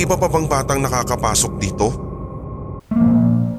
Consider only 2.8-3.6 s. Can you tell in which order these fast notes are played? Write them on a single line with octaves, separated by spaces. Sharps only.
A3 A#3 F3 A#2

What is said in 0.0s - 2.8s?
iba pa bang batang nakakapasok dito?